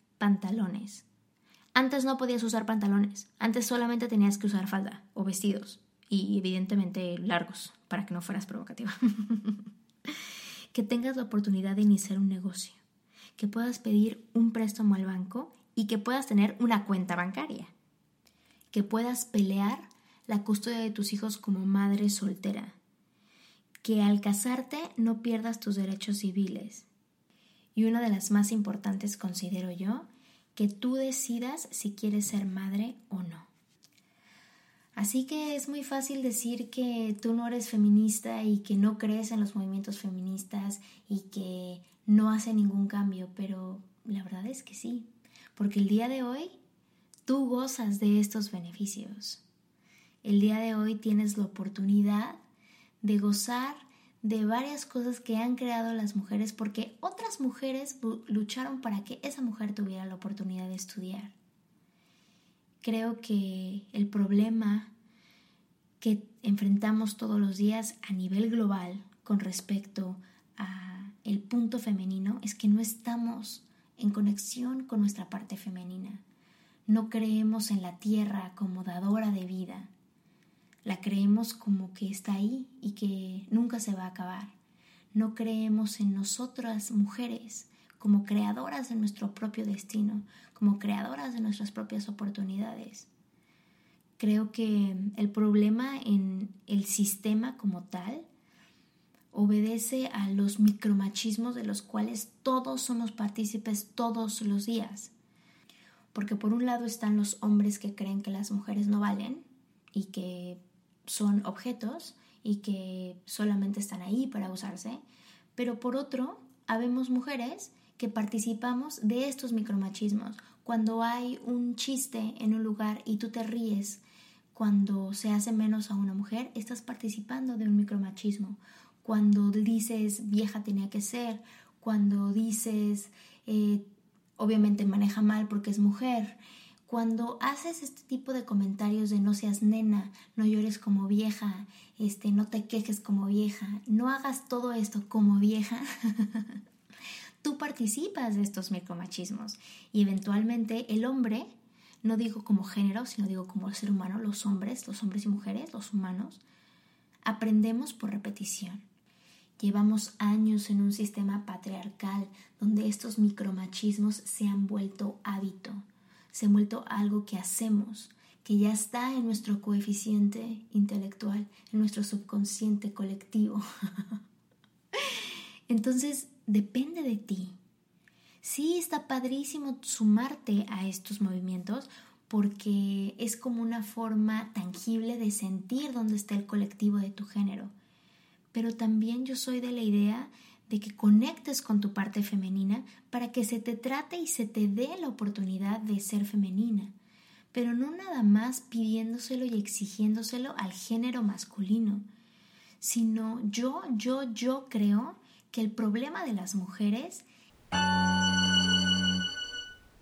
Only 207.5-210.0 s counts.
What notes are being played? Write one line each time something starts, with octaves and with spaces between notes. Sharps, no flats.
F#2 A5 F#6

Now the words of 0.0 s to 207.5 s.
pantalones. Antes no podías usar pantalones, antes solamente tenías que usar falda o vestidos. Y evidentemente largos para que no fueras provocativa. que tengas la oportunidad de iniciar un negocio, que puedas pedir un préstamo al banco y que puedas tener una cuenta bancaria. Que puedas pelear la custodia de tus hijos como madre soltera, que al casarte no pierdas tus derechos civiles. Y una de las más importantes considero yo, que tú decidas si quieres ser madre o no. Así que es muy fácil decir que tú no eres feminista y que no crees en los movimientos feministas y que no hace ningún cambio, pero la verdad es que sí, porque el día de hoy tú gozas de estos beneficios. El día de hoy tienes la oportunidad de gozar de varias cosas que han creado las mujeres porque otras mujeres lucharon para que esa mujer tuviera la oportunidad de estudiar. Creo que el problema que enfrentamos todos los días a nivel global con respecto a el punto femenino es que no estamos en conexión con nuestra parte femenina. No creemos en la tierra como dadora de vida. La creemos como que está ahí y que nunca se va a acabar. No creemos en nosotras mujeres como creadoras de nuestro propio destino, como creadoras de nuestras propias oportunidades. Creo que el problema en el sistema como tal obedece a los micromachismos de los cuales todos somos partícipes todos los días porque por un lado están los hombres que creen que las mujeres no valen y que son objetos y que solamente están ahí para usarse, pero por otro, habemos mujeres que participamos de estos micromachismos. Cuando hay un chiste en un lugar y tú te ríes cuando se hace menos a una mujer, estás participando de un micromachismo. Cuando dices vieja tenía que ser, cuando dices eh, obviamente maneja mal porque es mujer, cuando haces este tipo de comentarios de no seas nena, no llores como vieja, este, no te quejes como vieja, no hagas todo esto como vieja, tú participas de estos micromachismos y eventualmente el hombre, no digo como género, sino digo como ser humano, los hombres, los hombres y mujeres, los humanos, aprendemos por repetición. Llevamos años en un sistema patriarcal donde estos micromachismos se han vuelto hábito se ha vuelto algo que hacemos, que ya está en nuestro coeficiente intelectual, en nuestro subconsciente colectivo. Entonces, depende de ti. Sí, está padrísimo sumarte a estos movimientos porque es como una forma tangible de sentir dónde está el colectivo de tu género. Pero también yo soy de la idea de que conectes con tu parte femenina para que se te trate y se te dé la oportunidad de ser femenina, pero no nada más pidiéndoselo y exigiéndoselo al género masculino, sino yo, yo, yo creo que el problema de las mujeres